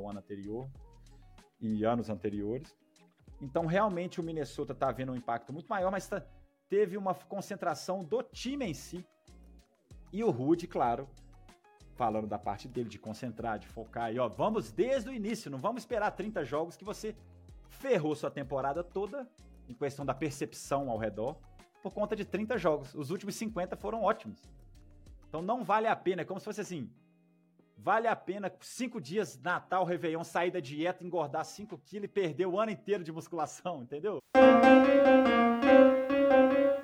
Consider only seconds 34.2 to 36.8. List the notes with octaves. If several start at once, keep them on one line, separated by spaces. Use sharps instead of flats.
C4
A#3
C4
C#4
C4
A#3
C#4
C4
C#4
C4
C#4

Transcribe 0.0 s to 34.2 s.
ao ano anterior e anos anteriores. Então, realmente, o Minnesota está vendo um impacto muito maior, mas está teve uma concentração do time em si. E o Rude, claro, falando da parte dele de concentrar, de focar. E ó, vamos desde o início, não vamos esperar 30 jogos que você ferrou sua temporada toda em questão da percepção ao redor por conta de 30 jogos. Os últimos 50 foram ótimos. Então não vale a pena, é como se fosse assim. Vale a pena cinco dias, Natal, Réveillon, sair da dieta, engordar 5 quilos e perder o ano inteiro de musculação, entendeu?